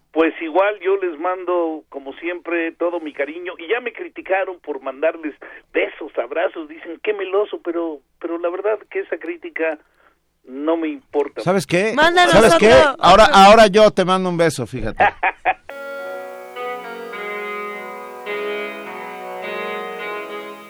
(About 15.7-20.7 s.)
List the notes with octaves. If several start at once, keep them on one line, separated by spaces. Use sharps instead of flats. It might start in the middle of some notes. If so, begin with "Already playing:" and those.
Already playing: A#2 C#4
B2 F#3
C#3 F#3 B3
A#3
B2 F#3 G#3
B2 F#3
C#3 E3 G#3
B2 F#3
A#2 F#3 G#3
C#3 E3 G#3
G#3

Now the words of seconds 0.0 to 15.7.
Pues igual yo les mando, como siempre, todo mi cariño. Y ya me criticaron por mandarles besos, abrazos. Dicen, qué meloso, pero, pero la verdad que esa crítica no me importa. ¿Sabes qué? Mándanos ¿Sabes qué? otro. Ahora, ahora yo te mando un beso, fíjate.